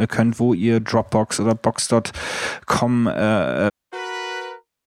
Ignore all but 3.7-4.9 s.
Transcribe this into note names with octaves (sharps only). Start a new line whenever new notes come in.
F#4 A#4 B4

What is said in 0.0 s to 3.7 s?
äh, könnt, wo ihr Dropbox oder Box.com äh,